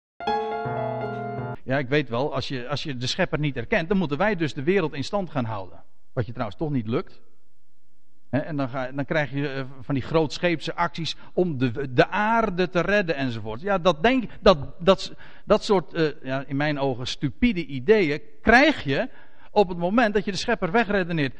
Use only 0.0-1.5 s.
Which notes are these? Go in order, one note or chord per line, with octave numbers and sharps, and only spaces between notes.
F5
A3 G#5
F5
B2
E5
G#3 F5
B2 F5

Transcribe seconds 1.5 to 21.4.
Ja, ik weet wel, als je, als je de schepper niet erkent, dan moeten wij dus de wereld in stand gaan houden. Wat je trouwens toch niet lukt. en dan, ga, dan, krijg je eh, van die grootscheepse acties om de, de aarde te redden enzovoort. Ja, dat, denk, dat, dat, dat soort, uh, ja, in mijn ogen, stupide ideeën krijg je op het moment dat je de schepper wegredeneert.